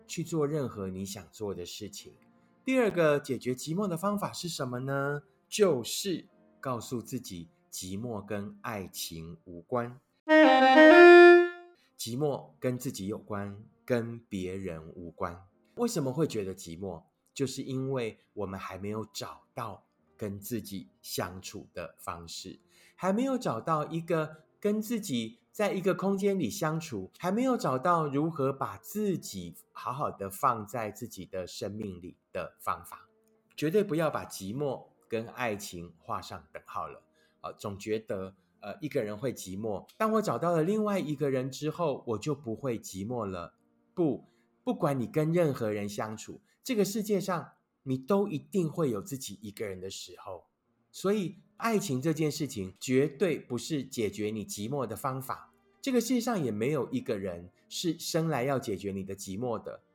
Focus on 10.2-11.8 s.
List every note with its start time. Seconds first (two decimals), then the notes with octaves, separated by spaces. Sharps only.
10.29 D#4
10.45 C4
10.61 C4
10.76 D#4
10.91 F4